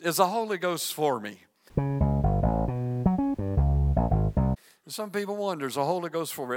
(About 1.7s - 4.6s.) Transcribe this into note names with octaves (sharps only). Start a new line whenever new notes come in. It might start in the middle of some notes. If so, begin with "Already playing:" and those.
C#3
C#2
G1
A1
B2
F#3
C#4
G2
C#2
A#1
G#1
C2